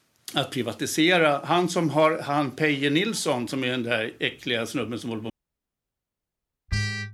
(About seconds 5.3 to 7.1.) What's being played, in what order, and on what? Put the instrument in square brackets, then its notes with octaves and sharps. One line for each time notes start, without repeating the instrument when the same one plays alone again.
[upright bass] G#2 [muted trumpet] G4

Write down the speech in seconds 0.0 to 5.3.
att privatisera. Han som har, han Peje Nilsson, som är den där äckliga snubben som håller på